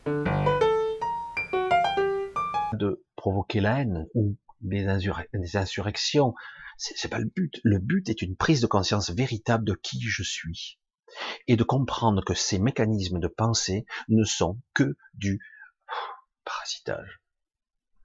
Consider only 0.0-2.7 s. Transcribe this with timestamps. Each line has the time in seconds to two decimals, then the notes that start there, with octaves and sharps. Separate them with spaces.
0.06 D3
0.25 G1
0.46 B4
0.61 A4
1.01 A#5
1.37 D7
1.53 F#4
1.71 F5
1.84 G5
1.97 G4
2.36 D6
2.54 G#5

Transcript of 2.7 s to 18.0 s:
de provoquer la haine ou des, insurrections. C'est pas le but. Le but est une prise de conscience véritable de qui je suis et de comprendre que ces mécanismes de pensée ne sont que du parasitage.